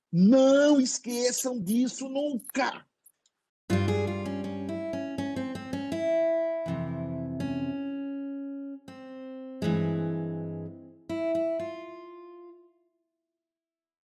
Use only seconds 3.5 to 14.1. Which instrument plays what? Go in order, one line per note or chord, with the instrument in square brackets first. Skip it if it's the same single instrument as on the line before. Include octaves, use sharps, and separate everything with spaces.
[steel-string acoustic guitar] G2 G3 F4
G#4
F4
C#4
C#4
E4
C#4
C#4
C4
C4
C#4
E4
F2 C3 E3
C#4
C4
G2 E3 G#3
E4
E4
F4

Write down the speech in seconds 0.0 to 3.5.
Não esqueçam disso nunca.